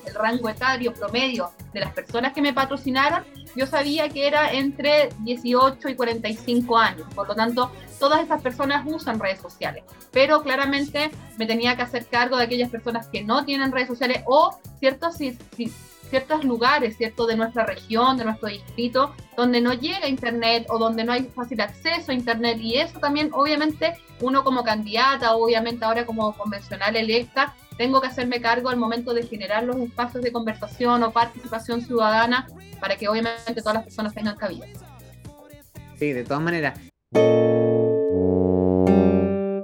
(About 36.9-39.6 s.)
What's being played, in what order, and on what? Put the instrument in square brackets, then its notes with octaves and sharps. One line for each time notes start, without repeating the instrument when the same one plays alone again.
[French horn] A#2 [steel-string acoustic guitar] C#4 A4 D#5
[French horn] F#2
[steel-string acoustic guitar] G3